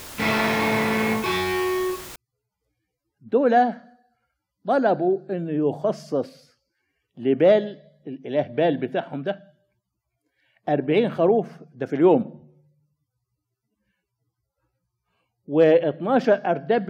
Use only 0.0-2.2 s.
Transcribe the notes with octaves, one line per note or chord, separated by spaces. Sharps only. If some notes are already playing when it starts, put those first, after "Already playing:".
A3 C#4 D#4 F4 E5
F#4 G#5